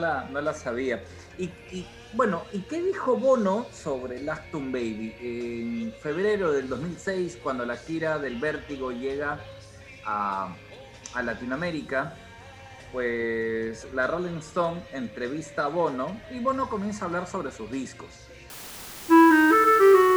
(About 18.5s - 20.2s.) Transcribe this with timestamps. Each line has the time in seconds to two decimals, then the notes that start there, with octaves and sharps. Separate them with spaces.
19.10 E4
19.31 D#4
19.51 A4
19.66 A4
19.79 G4
19.94 F#4